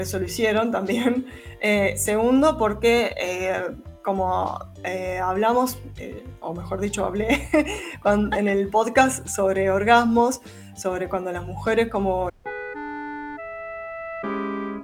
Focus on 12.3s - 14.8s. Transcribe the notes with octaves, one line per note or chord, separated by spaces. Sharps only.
G#4 B4
D4
E5
G#3 C#4 E4 G4